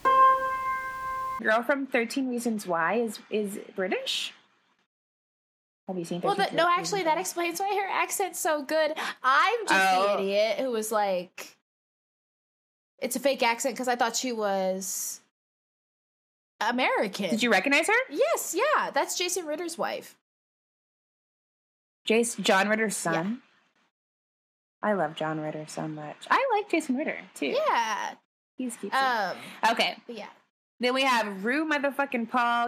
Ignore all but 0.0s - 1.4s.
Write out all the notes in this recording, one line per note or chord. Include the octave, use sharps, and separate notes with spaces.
C5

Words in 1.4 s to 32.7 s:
girl from Thirteen Reasons Why is is British? Have you seen? Well, 13 the, no, actually, Why? that explains why her accent's so good. I'm just Oh. the idiot who was like, it's a fake accent because I thought she was American. Did you recognize her? Yes, yeah, that's Jason Ritter's wife. Jace John Ritter's son. I love John Ritter so much. I like Jason Ritter too. Yeah. he's cute. Um. okay, But yeah. Then we have Ru motherfucking Paul